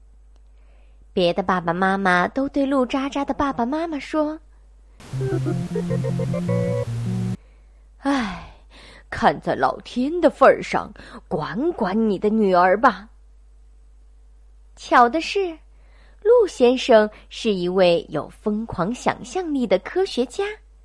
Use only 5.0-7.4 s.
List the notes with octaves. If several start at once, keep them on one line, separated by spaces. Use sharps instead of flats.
C3
G4
C3 E4 F#4
D#4 F4
F3
F3 G#4 A#4
C3 A#4 C5
A#4 C5
F3
A#4 C5
F3
C5 D5
A#2 B4 C#5
A#2
A#2
F#3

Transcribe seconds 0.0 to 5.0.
别的爸爸妈妈都对陆渣渣的爸爸妈妈说